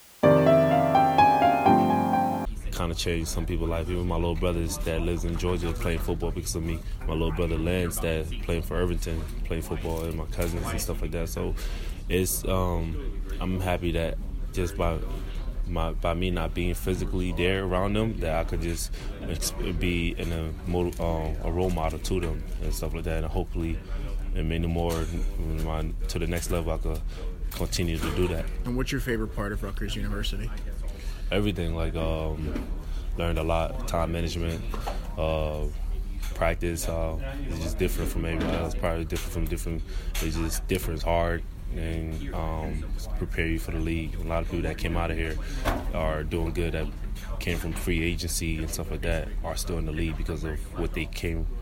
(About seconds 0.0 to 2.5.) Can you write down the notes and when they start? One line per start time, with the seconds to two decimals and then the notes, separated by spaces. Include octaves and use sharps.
0.23 F2 C3 D#3 D5
0.46 E5
0.71 F5
0.95 G5
1.18 G#5
1.42 F5
1.66 G2 D3 F3 A3 C4 G5
1.90 G#5
2.13 G5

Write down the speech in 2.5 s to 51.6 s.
kind of changed some people's life. Even my little brothers that lives in Georgia playing football because of me. My little brother Lance that playing for Irvington playing football, and my cousins and stuff like that. So it's um, I'm happy that just by my by me not being physically there around them, that I could just be in a um, a role model to them and stuff like that, and hopefully, and many more to the next level, I could continue to do that. And what's your favorite part of Rutgers University? everything. Like um, learned a lot, time management, uh, practice. Uh, it's just different from everybody else. Probably different from different. It's just different. It's hard and um, prepare you for the league. A lot of people that came out of here are doing good. That came from free agency and stuff like that are still in the league because of what they came